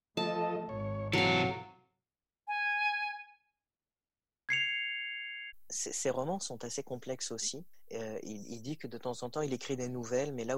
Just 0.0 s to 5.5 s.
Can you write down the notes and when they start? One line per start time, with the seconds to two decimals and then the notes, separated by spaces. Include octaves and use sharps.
0.17 F3 A3 A4 D#5 A5
0.69 G#1 C#5
1.13 C3 E3 F#3 A4 F5
2.48 G#5
4.49 G#6 C7 C#7 F7